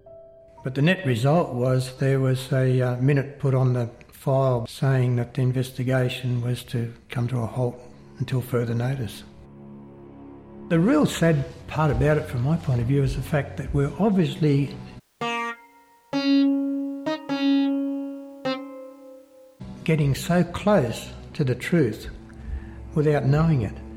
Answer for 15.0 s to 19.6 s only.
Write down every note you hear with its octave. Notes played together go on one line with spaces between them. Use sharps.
A#3
C#4
D#4
C#4
C4